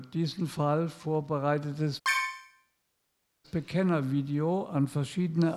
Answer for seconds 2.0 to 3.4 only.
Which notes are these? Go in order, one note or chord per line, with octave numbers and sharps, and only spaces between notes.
C6 G6 A6 C#7 D7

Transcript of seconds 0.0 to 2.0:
diesen Fall vorbereitetes